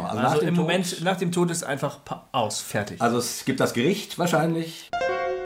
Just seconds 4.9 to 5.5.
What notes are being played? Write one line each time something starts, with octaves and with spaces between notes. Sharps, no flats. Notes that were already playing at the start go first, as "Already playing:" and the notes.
F5
C5
F#4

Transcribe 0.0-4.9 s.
Also, Also, nach dem im Tod, Moment, nach dem Tod ist einfach aus, fertig. Also es gibt das Gericht wahrscheinlich.